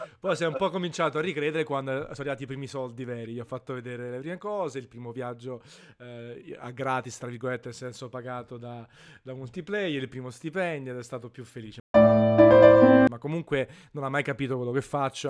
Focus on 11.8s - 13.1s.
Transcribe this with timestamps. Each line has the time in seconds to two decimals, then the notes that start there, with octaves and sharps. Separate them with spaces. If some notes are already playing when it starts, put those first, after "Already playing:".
11.94 A2 D5
12.38 E4 D5
12.51 C5
12.62 D5
12.82 C4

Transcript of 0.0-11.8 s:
Poi si è un po' cominciato a ricredere quando sono arrivati i primi soldi veri. Gli ho fatto vedere le prime cose il primo viaggio eh, a gratis tra virgolette nel senso pagato da, da multiplayer il primo stipendio ed è stato più felice.